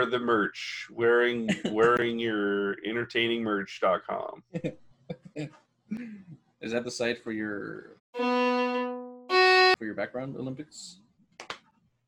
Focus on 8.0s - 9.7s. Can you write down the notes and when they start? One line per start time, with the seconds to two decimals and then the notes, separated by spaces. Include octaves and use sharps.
8.16 B3
9.30 F#4